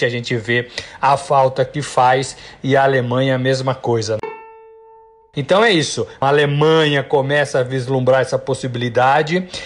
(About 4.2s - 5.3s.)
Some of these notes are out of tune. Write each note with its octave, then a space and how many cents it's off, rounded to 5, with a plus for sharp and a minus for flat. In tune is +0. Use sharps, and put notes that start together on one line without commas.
A4 +25